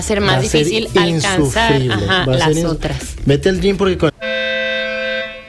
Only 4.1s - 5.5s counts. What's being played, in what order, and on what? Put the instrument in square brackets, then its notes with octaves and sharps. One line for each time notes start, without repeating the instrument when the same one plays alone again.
[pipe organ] A3 C5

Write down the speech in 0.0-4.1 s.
ser más difícil alcanzar las otras. Vete al gym porque con